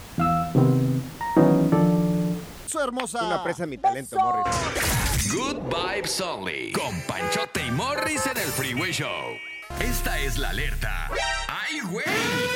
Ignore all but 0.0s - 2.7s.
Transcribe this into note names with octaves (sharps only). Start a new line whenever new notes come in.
E2 F5 E6
C3 D#3 B3 C4
A#5
D#3 E3 F#3 B3 C#4 D#4
D#3 F3 D4 A4 D5